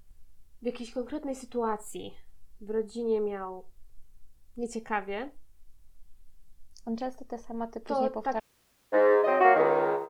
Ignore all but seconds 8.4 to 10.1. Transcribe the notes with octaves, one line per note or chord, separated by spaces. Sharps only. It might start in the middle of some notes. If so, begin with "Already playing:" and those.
G#2
F#3 C4 D#5
F#3 A#3 F#4
C#2 D#3